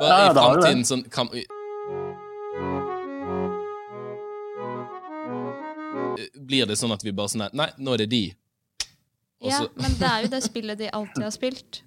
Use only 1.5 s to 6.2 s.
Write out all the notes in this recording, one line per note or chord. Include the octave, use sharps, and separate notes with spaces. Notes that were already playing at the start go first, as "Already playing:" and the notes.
Already playing: G#4
F#2 C#3 F#3
F#2 C#3 F#3 B4
G#4
F#4
C#4
F#2 C#3 F#3 G#4
B2 G#3
B2 G#3 B4
G#4
F#4
F#4
D#4
B2 G#3 B3
C#4
D#4
D#4
B2 G#3 C#4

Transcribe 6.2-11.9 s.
blir det sånn at vi bare sånn Nei, nå er det de. Ja, Også, men det er jo det spillet de alltid har spilt.